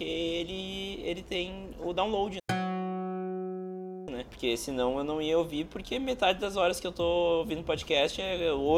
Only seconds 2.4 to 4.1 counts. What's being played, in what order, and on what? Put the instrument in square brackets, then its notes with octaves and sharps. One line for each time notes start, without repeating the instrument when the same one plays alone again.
[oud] F#3